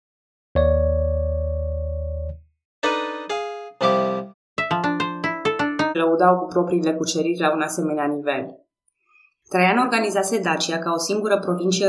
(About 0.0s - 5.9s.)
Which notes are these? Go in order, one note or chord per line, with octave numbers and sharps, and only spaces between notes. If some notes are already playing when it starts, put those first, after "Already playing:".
D#2 C#5 D5
D4 D#4 A4 B4 D#5
G#4 F5
C2 F3 E4 G4 D6
E5
F3
D4
C5
E4
A4
D4
D#4